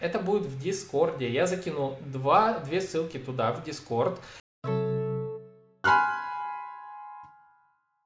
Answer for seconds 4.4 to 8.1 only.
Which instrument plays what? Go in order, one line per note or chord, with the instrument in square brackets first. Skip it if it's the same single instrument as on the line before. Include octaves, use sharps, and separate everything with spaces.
[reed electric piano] C3 F#3 [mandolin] A4 C#5 E5
[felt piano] G#5 B5 C6 F6 F#6